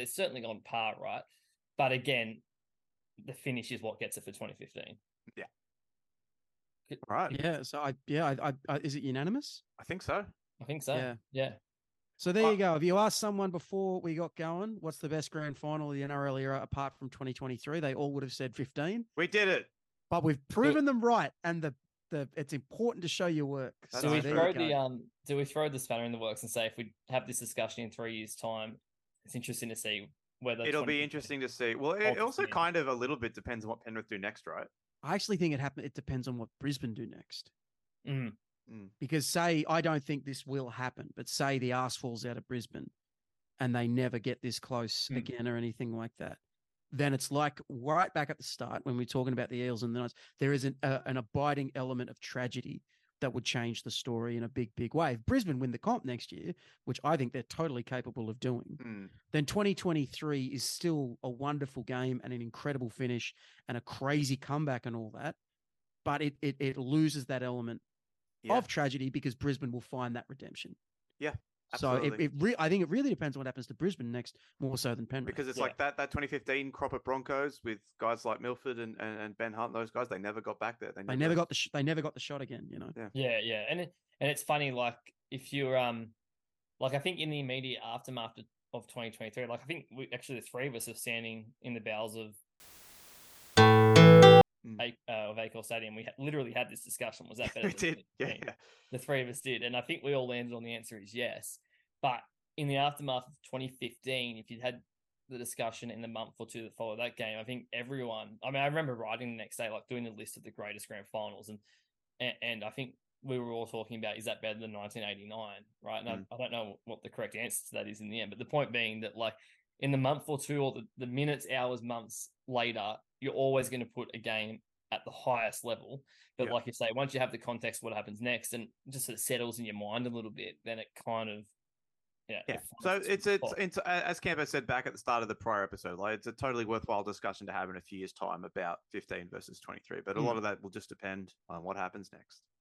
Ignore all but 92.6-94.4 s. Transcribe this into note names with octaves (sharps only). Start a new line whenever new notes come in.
A2
E3
G4